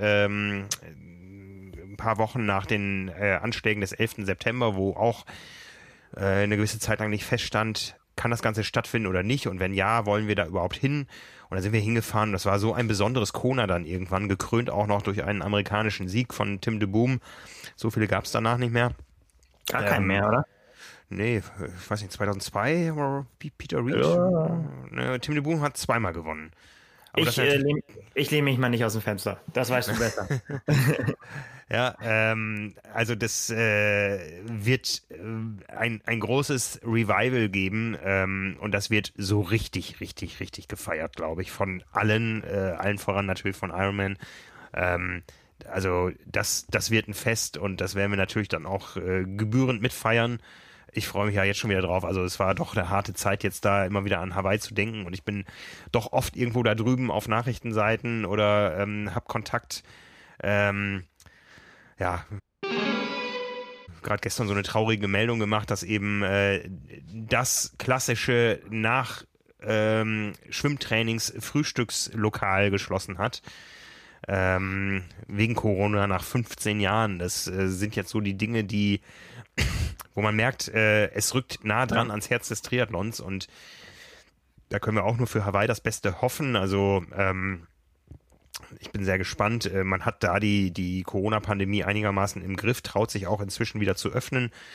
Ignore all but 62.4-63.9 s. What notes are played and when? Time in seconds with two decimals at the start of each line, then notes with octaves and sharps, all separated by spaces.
62.64 G4
62.71 A#3
62.78 G#3
62.85 C#4
62.92 B4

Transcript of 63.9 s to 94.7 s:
gerade gestern so eine traurige Meldung gemacht, dass eben äh, das klassische nach ähm, Schwimmtrainings Frühstückslokal geschlossen hat. Ähm, wegen Corona nach 15 Jahren. Das äh, sind jetzt so die Dinge, die wo man merkt, äh, es rückt nah dran ja. ans Herz des Triathlons und da können wir auch nur für Hawaii das Beste hoffen. Also ähm, ich bin sehr gespannt. Äh, man hat da die, die Corona-Pandemie einigermaßen im Griff, traut sich auch inzwischen wieder zu öffnen.